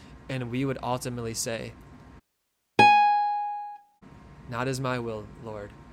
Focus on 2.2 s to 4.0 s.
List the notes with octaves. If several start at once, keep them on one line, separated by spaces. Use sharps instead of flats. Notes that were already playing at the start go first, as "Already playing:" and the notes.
G#5